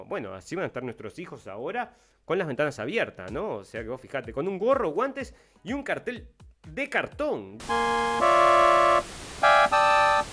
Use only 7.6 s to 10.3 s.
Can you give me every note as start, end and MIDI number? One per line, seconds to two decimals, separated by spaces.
7.69 8.19 58
7.69 8.19 80
7.69 8.19 84
8.21 8.98 65
8.21 8.98 73
8.21 8.98 74
8.21 8.98 76
9.43 9.65 74
9.43 9.65 76
9.43 9.65 77
9.43 9.65 79
9.43 9.65 80
9.72 10.20 74
9.72 10.20 79
9.72 10.20 81
9.72 10.20 87
9.72 10.20 88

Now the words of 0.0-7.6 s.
Bueno, así van a estar nuestros hijos ahora con las ventanas abiertas, ¿no? O sea que vos fijate, con un gorro, guantes y un cartel de cartón.